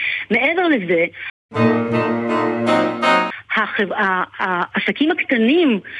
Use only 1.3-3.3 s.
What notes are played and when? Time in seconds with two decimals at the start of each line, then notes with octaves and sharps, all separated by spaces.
1.54 A#2 D3 A3 D#4
1.91 A#2 D3 A3 D#4
2.28 D3 A3 D#4
2.66 F#3 C4 D#4
3.03 F#3 C4 D#4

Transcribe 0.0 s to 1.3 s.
מעבר לזה,